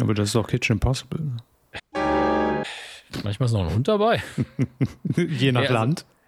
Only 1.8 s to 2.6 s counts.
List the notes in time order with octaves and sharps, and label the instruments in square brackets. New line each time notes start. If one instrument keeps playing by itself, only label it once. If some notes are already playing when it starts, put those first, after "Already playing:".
[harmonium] D2 D#4 G#5 [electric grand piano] G3 G4 C#5